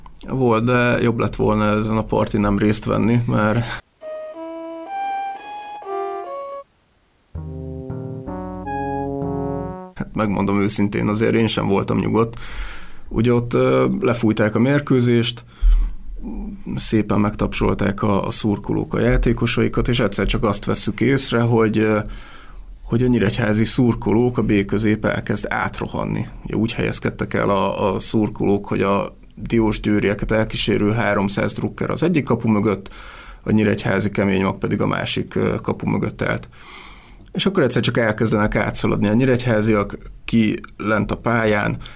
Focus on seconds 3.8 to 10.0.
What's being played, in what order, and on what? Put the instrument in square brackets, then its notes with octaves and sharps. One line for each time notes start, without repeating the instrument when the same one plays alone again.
[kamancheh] D#5
E4
G5
G#5
F4 G4
C#5
[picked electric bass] E2 D#3 [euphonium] C3
[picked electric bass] G2 A#2 D#3
[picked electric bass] G#1 F#2 D4 [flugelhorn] F#3
[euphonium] C#3 [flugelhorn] G#5
[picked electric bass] B1 G#2 E3 [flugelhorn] F#3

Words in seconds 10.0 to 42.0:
megmondom őszintén, azért én sem voltam nyugodt Ugye ott lefújták a mérkőzést, szépen megtapsolták a, a szurkolók a játékosaikat, és egyszer csak azt vesszük észre, hogy hogy a nyíregyházi szurkolók a B közép elkezd átrohanni. Ugye úgy helyezkedtek el a, a szurkolók, hogy a diós győrieket elkísérő 300 drukker az egyik kapu mögött, a nyíregyházi kemény mag pedig a másik kapu mögött állt. És akkor egyszer csak elkezdenek átszaladni a nyíregyháziak, ki lent a pályán,